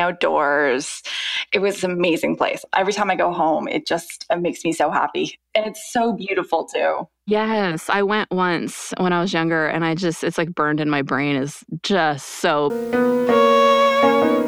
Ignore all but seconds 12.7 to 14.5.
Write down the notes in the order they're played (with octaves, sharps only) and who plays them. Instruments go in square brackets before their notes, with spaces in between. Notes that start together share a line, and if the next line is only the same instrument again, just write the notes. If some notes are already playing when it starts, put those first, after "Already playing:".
Already playing: [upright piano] A#3 B3
B3
[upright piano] A#3 [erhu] C#5
[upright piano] A#3 C#4
B3 D#4